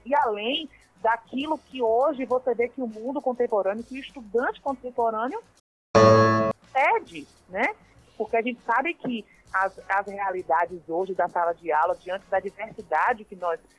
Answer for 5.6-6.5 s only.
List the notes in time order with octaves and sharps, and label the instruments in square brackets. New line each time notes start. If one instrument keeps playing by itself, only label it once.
[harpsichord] A2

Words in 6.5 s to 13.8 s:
pede, né? Porque a gente sabe que as, as realidades hoje da sala de aula, diante da diversidade que nós